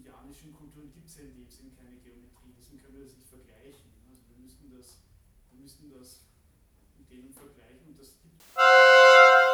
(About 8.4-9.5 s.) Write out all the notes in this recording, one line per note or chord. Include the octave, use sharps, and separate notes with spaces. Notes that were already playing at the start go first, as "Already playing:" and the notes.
C5 F5 F#5 E6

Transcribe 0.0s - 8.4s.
indianischen Kulturen gibt es ja in dem Sinn keine Geometrie, deswegen können wir das nicht vergleichen. Also wir müssten das wir müssten das mit denen vergleichen und das gibt